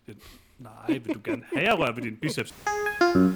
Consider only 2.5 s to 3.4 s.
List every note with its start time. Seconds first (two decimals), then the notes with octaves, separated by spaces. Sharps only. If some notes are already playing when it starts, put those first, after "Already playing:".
2.67 G#4
2.86 G#5
3.01 F4
3.15 F#2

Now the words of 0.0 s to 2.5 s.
Jeg, Nej, vil du gerne have, jeg rører ved din biceps?